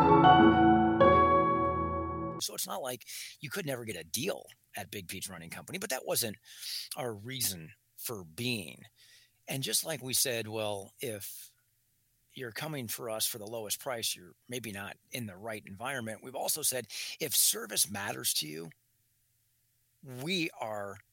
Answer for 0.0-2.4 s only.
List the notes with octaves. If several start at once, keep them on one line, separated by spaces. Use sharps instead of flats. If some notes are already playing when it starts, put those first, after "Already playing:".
Already playing: E2 C#3 E3 A5 E6
C#6
F#5
A2 E3
E2 B2 C#5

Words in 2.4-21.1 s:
So it's not like you could never get a deal at Big Peach Running Company, but that wasn't our reason for being. And just like we said, well, if you're coming for us for the lowest price, you're maybe not in the right environment. We've also said if service matters to you, we are